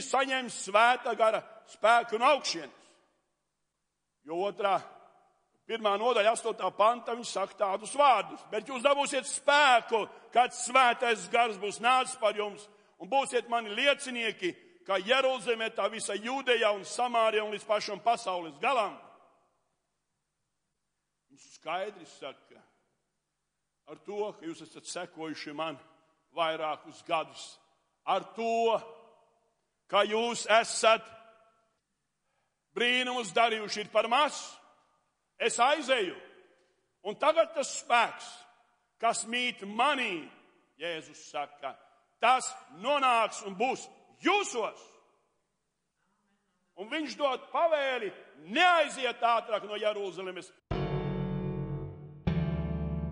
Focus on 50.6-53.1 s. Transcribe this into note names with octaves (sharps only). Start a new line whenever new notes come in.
F#1 D3 F#3
D2 E3 F3 G3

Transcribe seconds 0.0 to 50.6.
saņem svēta gara spēku un augšienes. Jo otrā, pirmā nodaļa, astotā panta, viņš saka tādus vārdus. Bet jūs dabūsiet spēku, kad svētais gars būs nācis par jums un būsiet mani liecinieki, kā Jeruzaleme, tā visa Jūdeja un Samārija un līdz pašam pasaules galam. Viņš skaidri saka, ar to, ka jūs esat sekojuši man vairākus gadus, ar to, ka jūs esat brīnumus darījuši ir par masu. Es aizēju, un tagad tas spēks, kas mīt manī, Jēzus saka, tas nonāks un būs jūsos. Un viņš dod pavēli neaiziet ātrāk no Jeruzalemes,